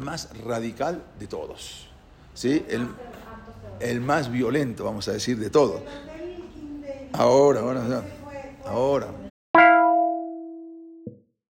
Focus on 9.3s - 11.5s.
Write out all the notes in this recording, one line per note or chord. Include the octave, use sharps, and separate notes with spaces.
E4 F5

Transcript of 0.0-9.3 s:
más radical de todos. ¿sí? El, el más violento, vamos a decir, de todos. Ahora, ahora, ahora.